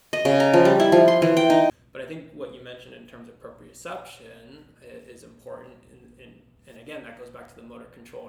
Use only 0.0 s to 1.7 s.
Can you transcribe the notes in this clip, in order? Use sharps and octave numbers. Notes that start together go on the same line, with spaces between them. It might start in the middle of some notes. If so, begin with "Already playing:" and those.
D#5
C#3
A#5
F3
G3
E4
F3
C6
E3
G5
D#4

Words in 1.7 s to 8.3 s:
But I think what you mentioned in terms of proprioception is important, and, and, and again that goes back to the motor control.